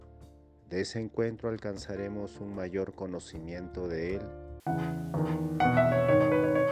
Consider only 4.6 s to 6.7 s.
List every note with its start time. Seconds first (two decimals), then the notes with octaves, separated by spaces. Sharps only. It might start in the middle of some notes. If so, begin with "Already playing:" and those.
4.66 E2 C#3 E3 F#5
5.14 E2 D#3
5.60 E2 B2 F#5
5.77 E5
5.92 C#5
6.08 G#2 D#3 C#5
6.21 C#5
6.32 B4
6.43 C#5
6.55 C#5